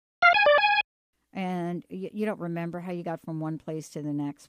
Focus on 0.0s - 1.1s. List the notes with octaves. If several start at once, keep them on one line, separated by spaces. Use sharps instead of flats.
F5
G#5
D5
G#5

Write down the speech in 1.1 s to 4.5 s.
and you, you don't remember how you got from one place to the next.